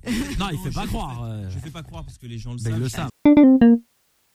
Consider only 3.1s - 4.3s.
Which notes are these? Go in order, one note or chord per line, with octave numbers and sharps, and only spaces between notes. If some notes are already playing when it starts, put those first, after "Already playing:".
D4
D4
C4
A#3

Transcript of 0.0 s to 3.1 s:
Non, il fait pas croire. euh. Je fais pas croire parce que les gens le savent.